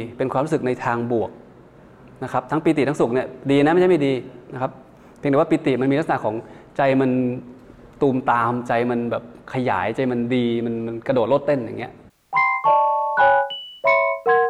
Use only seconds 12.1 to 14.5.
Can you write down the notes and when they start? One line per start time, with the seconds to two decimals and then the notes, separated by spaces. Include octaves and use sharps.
12.33 G5 B5 C6 C7
12.64 D5 D#5 A5 C#6
13.17 C#5 G5 G#5 B5 F#6
13.50 F#7
13.84 C#5 E5 B5 C6 C#7
14.26 A#4 F#5 C6 G#6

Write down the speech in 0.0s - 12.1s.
เป็นความรู้สึกในทางบวกนะครับทั้งปิติทั้งสุขเนี่ยดีนะไม่ใช่ไม่ดีนะครับเพียงแต่ว่าปิติมันมีลักษณะของใจมันตูมตามใจมันแบบขยายใจมันดีมันมันกระโดดโลดเต้นอย่างเงี้ย